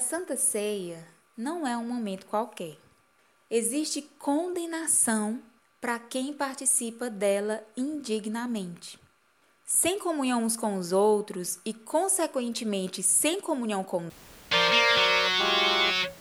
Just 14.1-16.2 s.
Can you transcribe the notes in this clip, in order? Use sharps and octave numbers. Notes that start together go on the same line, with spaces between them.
F3 A#4 C5 D5
A#3
F#3
G#3 F4 G4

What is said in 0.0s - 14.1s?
Santa Ceia não é um momento qualquer. Existe condenação para quem participa dela indignamente sem comunhão uns com os outros e, consequentemente, sem comunhão com